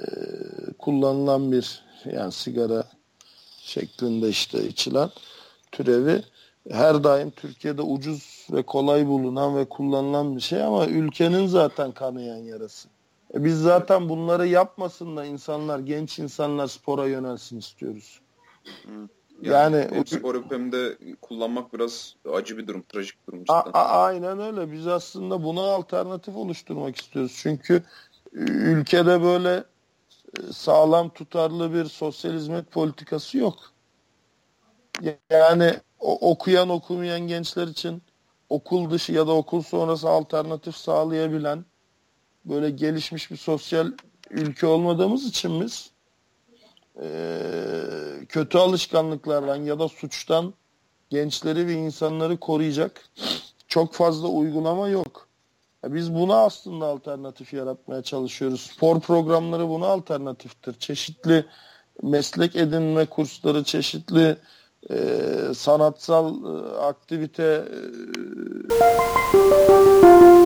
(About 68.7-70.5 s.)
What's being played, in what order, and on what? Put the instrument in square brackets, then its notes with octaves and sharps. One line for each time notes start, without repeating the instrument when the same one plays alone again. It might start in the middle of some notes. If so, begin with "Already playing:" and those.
Already playing: [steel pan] A#4
F5
C6
C6
G4
D5
G4
G4
F4
F4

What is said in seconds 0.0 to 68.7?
kullanılan bir yani sigara şeklinde işte içilen türevi her daim Türkiye'de ucuz ve kolay bulunan ve kullanılan bir şey ama ülkenin zaten kanayan yarası. E biz zaten bunları yapmasın da insanlar, genç insanlar spora yönelsin istiyoruz. Yani, yani hem spor hem de kullanmak biraz acı bir durum, trajik bir durum. A, a, aynen öyle. Biz aslında buna alternatif oluşturmak istiyoruz. Çünkü ülkede böyle e, sağlam tutarlı bir sosyal hizmet politikası yok. Yani o, okuyan okumayan gençler için okul dışı ya da okul sonrası alternatif sağlayabilen böyle gelişmiş bir sosyal ülke olmadığımız için biz e, kötü alışkanlıklardan ya da suçtan gençleri ve insanları koruyacak çok fazla uygulama yok. Biz buna aslında alternatif yaratmaya çalışıyoruz. Spor programları buna alternatiftir. Çeşitli meslek edinme kursları, çeşitli e, sanatsal e, aktivite e,